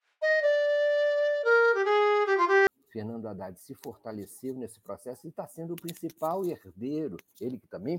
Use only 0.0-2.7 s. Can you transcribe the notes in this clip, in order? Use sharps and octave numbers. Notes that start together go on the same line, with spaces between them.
D#5
D5
A#4
G4
G#4
G4
F4
G4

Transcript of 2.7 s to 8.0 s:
Fernando Haddad se fortaleceu nesse processo e está sendo o principal herdeiro, ele que também